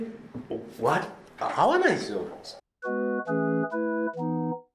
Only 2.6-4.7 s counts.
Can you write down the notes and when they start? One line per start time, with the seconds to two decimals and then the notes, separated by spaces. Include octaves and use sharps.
2.83 G#3 B3 F#4 B4
3.27 E3 A3 C#4 G#4 B4
3.71 A3 E4 B4
4.15 E3 B3 D#4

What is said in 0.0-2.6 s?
わあ合わないんですよ。